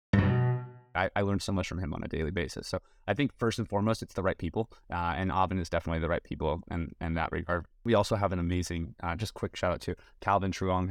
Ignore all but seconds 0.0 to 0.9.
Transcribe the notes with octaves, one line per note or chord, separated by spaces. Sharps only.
G2
F#3
B2